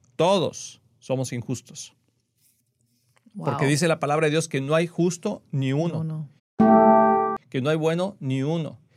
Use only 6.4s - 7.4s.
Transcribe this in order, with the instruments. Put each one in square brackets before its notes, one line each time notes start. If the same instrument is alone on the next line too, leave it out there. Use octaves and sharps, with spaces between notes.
[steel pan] A3 [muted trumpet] G4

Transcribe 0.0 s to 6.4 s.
todos somos injustos. Porque dice la palabra de Dios que no hay justo ni uno, Uno.